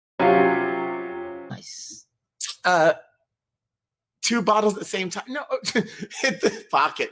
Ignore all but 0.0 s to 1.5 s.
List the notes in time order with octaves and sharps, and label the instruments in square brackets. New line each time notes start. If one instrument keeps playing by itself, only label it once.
[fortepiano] C3 F#3 [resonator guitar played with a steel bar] C#4 F4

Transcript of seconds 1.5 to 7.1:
nice. Uh, two bottles at the same time. No, hit the pocket.